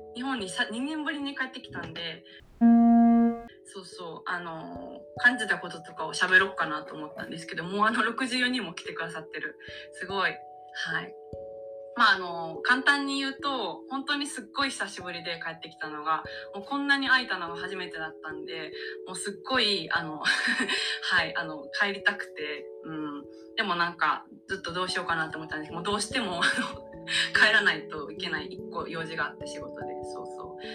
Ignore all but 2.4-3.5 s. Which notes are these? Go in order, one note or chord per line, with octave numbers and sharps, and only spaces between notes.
A#3